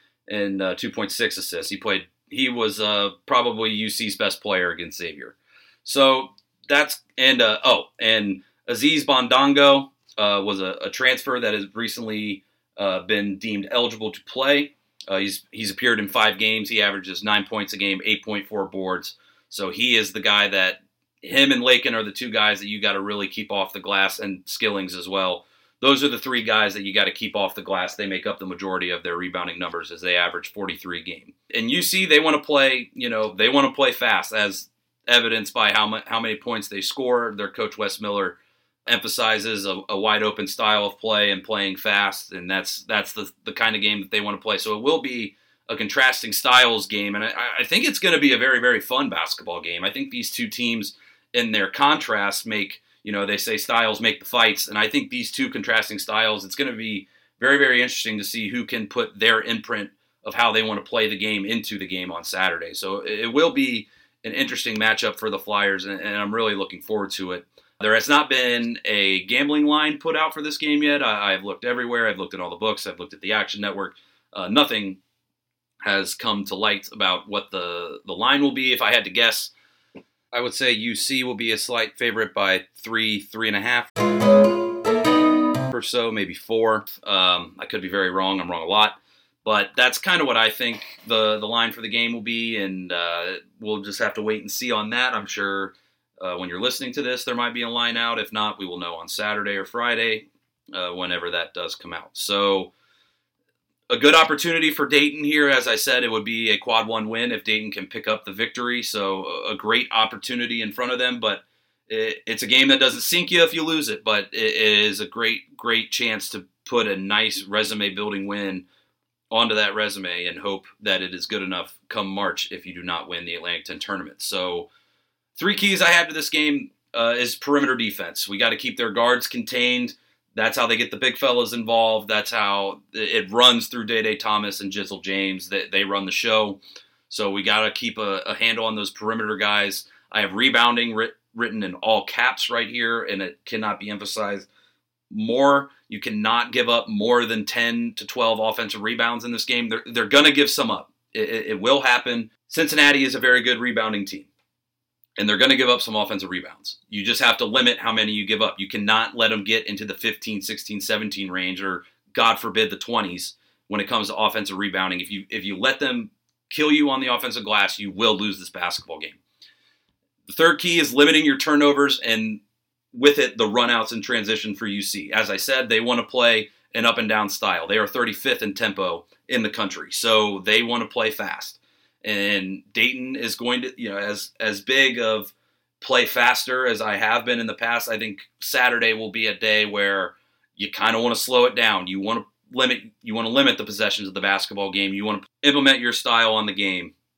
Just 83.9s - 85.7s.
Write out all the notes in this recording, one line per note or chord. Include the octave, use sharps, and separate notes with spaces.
E3 G#3 F4
G#3 B3 C#4
F4
A#3 A4 E5
G3 B3 D#4
C3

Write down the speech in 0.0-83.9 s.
and uh, 2.6 assists. He played. He was uh, probably UC's best player against Xavier. So that's and uh, oh, and Aziz Bandaogo uh, was a, a, transfer that has recently been deemed eligible to play. He's he's appeared in five games. He averages nine points a game, eight point four boards. So he is the guy that him and Lakhin are the two guys that you got to really keep off the glass, and Skillings as well. Those are the three guys that you got to keep off the glass. They make up the majority of their rebounding numbers as they average 43 a game. And UC, they want to play, you know, they want to play fast, as evidenced by how, how many points they score. Their coach Wes Miller emphasizes a, a, wide open style of play and playing fast, and that's that's the the kind of game that they want to play. So it will be a contrasting styles game, and I, I think it's going to be a very very fun basketball game. I think these two teams, in their contrast, make you know they say styles make the fights, and I think these two contrasting styles, it's going to be very very interesting to see who can put their imprint of how they want to play the game into the game on Saturday. So it will be an interesting matchup for the Flyers, and, and I'm really looking forward to it. There has not been a gambling line put out for this game yet. I, have looked everywhere. I've looked at all the books. I've looked at the Action Network. Uh, nothing has come to light about what the, the line will be. If I had to guess, I would say UC will be a slight favorite by three, three and a half